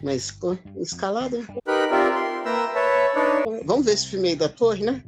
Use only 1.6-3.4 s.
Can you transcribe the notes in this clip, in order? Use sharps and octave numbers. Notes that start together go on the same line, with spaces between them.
D#4 G4 A#4 B4 B5 F#6
C4 F4 G4 A#4 D5 E5
C6
A#3 B4 E5 G5 A#5 E6
B4 C#5 E5 A5
D4 D#4 B4 C#5 D5